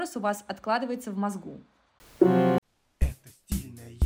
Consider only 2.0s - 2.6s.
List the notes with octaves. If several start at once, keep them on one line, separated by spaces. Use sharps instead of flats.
C3 F3 F#3 C4 F#4